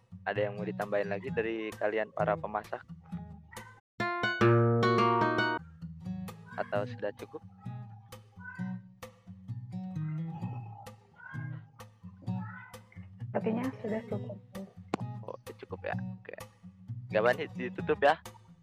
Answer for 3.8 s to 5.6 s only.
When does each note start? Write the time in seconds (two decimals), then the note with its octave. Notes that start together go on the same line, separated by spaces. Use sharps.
4.00 F4
4.23 F#5
4.41 A#2
4.83 F#4
4.98 A#3
5.21 D#4
5.38 F#5